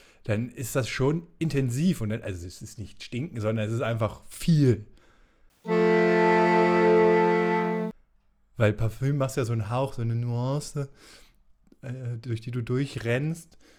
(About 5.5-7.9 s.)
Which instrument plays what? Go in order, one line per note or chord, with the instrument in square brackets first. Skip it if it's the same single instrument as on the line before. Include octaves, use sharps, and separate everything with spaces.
[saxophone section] F3 A3 [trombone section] A4